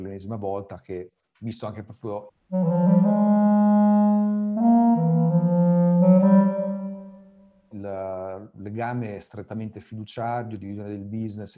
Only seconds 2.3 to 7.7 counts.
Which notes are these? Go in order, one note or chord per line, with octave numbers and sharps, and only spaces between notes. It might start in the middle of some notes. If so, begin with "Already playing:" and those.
F#3
E3
F3
G3
G#3
A3
A#3
E3
F3
F#3
F#3
G3